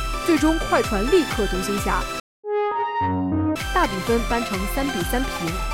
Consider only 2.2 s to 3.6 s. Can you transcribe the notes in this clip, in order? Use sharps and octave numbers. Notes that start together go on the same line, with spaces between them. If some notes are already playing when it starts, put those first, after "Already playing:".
G#4
A#5
F#2
D#4